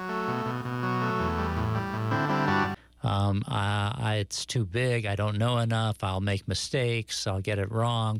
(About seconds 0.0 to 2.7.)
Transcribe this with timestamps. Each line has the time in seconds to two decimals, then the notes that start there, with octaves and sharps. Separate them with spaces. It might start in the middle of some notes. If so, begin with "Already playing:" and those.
Already playing: F#3
0.09 A3
0.28 B2
0.46 B2
0.65 B2
0.83 F#3
1.02 A3
1.19 E2
1.38 G3
1.56 A2
1.75 G3
1.93 A2
2.11 D3 C4 E4
2.29 G3 C4 E4
2.48 G2 D4 F#4